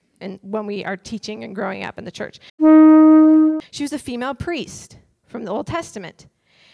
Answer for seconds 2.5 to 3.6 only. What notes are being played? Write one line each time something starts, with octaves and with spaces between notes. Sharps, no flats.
D#4